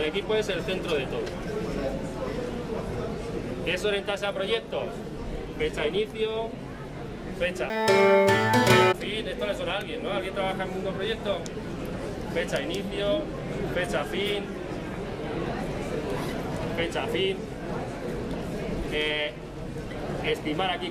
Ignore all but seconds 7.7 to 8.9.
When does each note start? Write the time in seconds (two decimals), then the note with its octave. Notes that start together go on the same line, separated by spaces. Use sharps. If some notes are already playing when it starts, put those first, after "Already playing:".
Already playing: A3
7.88 G3
8.27 A2 A3
8.54 B3
8.67 F#3 A3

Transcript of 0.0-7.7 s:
el equipo es el centro de todo. ¿Qué es orientarse a proyectos? Fecha inicio, fecha